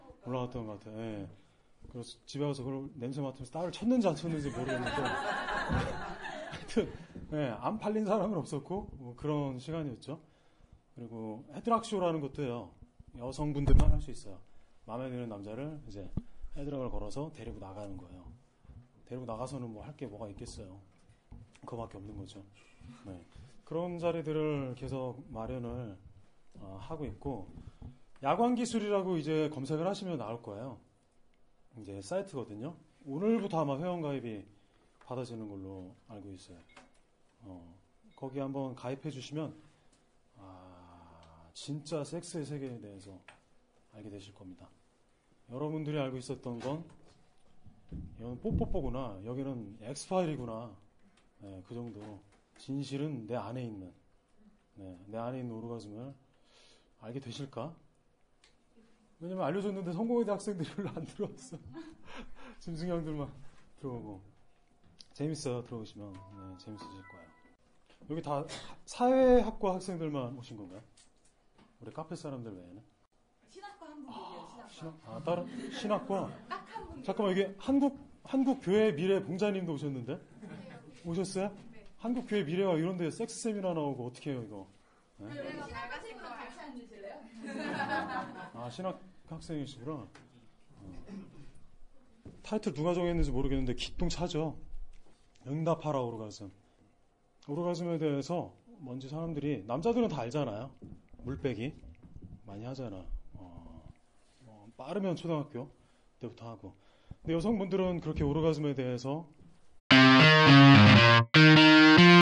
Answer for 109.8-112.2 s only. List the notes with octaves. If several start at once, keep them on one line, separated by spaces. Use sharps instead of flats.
C3
D#3
C#3
G#2
C3
A#2
D#3
D#3
F3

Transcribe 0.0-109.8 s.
올라갔던 것 같아요. 예. 그래서 집에 가서 그걸 냄새 맡으면서 딸을 쳤는지 안 쳤는지 모르겠는데 하여튼 예, 안 팔린 사람은 없었고 뭐 그런 시간이었죠. 그리고 헤드락쇼라는 것도요. 여성분들만 할 수 있어요. 마음에 드는 남자를 이제 헤드락을 걸어서 데리고 나가는 거예요. 데리고 나가서는 뭐 할 게 뭐가 있겠어요. 그거밖에 없는 거죠. 네. 그런 자리들을 계속 마련을 어, 하고 있고 야광 기술이라고 이제 검색을 하시면 나올 거예요. 이제 사이트거든요. 오늘부터 아마 회원 가입이 받아지는 걸로 알고 있어요. 어, 거기 한번 가입해 주시면 아, 진짜 섹스의 세계에 대해서 알게 되실 겁니다. 여러분들이 알고 있었던 건 이건 뽀뽀뽀구나. 여기는 엑스파일이구나. 네, 그 정도. 진실은 내 안에 있는, 네, 내 안에 있는 오르가즘을 알게 되실까? 왜냐면 알려줬는데 성공회대 학생들이 별로 안 들어왔어. 짐승 형들만 들어오고. 재밌어요, 들어오시면. 네, 재밌으실 거예요. 여기 다 사회학과 학생들만 오신 건가요? 우리 카페 사람들 외에는? 신학과 한 분이에요. 신학과. 신학, 아, 다른, 신학과? 딱 한 분. 잠깐만, 이게 한국, 한국 교회 미래 봉자님도 오셨는데? 오셨어요? 한국 교회 미래와 이런 데 섹스 세미나 나오고 어떻게 해요, 이거? 네? 친구 같이 앉으실래요? 아, 신학 학생이시구나. 어. 타이틀 누가 정했는지 모르겠는데 기똥차죠. 응답하라 오르가슴. 오르가즘에 대해서 뭔지 사람들이 남자들은 다 알잖아요. 물빼기 많이 하잖아. 어, 뭐 빠르면 초등학교 때부터 하고. 근데 여성분들은 그렇게 오르가즘에 대해서